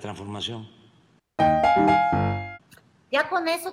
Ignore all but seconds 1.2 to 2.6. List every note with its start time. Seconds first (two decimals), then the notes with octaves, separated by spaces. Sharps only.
1.39 D#2 D#5 G5
1.63 F5 G#5
1.76 D#3 G3
1.87 F5 G#5
2.13 G1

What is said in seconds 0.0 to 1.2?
transformación.